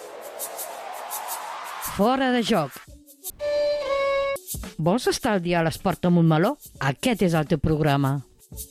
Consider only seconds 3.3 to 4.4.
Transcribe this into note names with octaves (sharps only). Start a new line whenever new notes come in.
D5
C#5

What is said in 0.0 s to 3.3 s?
Fora de joc.